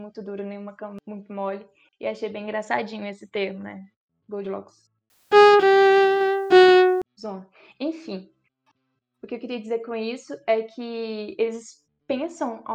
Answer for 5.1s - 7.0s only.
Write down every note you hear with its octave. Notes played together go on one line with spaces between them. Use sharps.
G#4
G4
F#4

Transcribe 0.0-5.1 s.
muito dura, nem uma cama muito mole. E achei bem engraçadinho esse termo, né? Goldilocks